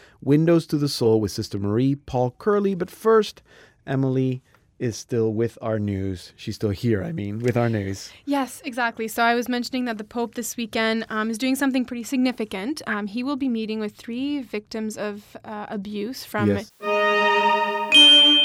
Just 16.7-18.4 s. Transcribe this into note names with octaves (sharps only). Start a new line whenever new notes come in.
G#3 D#5 A#5
D4 D#7 G7